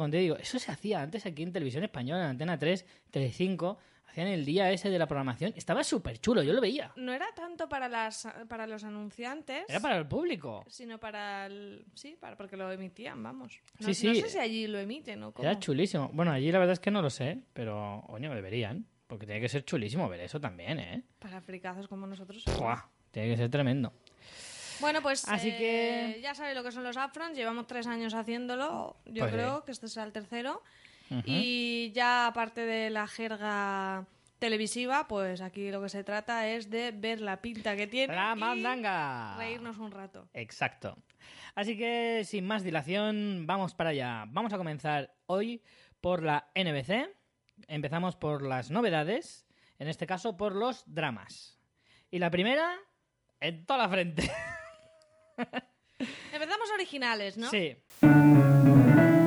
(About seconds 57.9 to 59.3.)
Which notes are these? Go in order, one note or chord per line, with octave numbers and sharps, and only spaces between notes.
D3 D4
C#3 C#4
C#3 C#4
B2 B3
D3 D4
E3 E4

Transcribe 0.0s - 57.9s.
conté. Y digo, eso se hacía antes aquí en Televisión Española, en Antena 3, Telecinco. Hacían el día ese de la programación. Estaba súper chulo, yo lo veía. No era tanto para las para los anunciantes, Era para el público. sino para el sí, para porque lo emitían, vamos. No, Sí, sí. no sé si allí lo emiten o cómo. Era chulísimo. Bueno, allí la verdad es que no lo sé, pero, coño, deberían. Porque tiene que ser chulísimo ver eso también, ¿eh? Para fricazos como nosotros. Tiene que ser tremendo. Bueno, pues Así eh, que- ya sabéis lo que son los upfronts. Llevamos tres años haciéndolo. Yo Pues creo sí. que este será el tercero. Y ya aparte de la jerga televisiva, pues aquí lo que se trata es de ver la pinta que tiene La y mandanga. reírnos un rato. Exacto. Así que, sin más dilación, vamos para allá. Vamos a comenzar hoy por la NBC. Empezamos por las novedades, en este caso por los dramas. Y la primera, en toda la frente. Empezamos originales, ¿no? Sí,